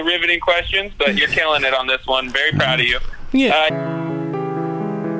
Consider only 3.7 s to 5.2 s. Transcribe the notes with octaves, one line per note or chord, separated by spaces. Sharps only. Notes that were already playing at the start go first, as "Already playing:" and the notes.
Already playing: C#3 E3 E4 E5
E3
C#3
E3 G4 G5
E3
G#3
E3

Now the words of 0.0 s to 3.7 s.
riveting questions, but you're killing it on this one. Very proud of you. Yeah,